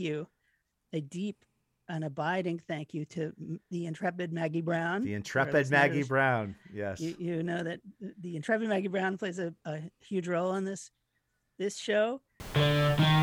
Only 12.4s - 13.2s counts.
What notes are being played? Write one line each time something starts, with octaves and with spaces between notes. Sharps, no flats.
D3
D#3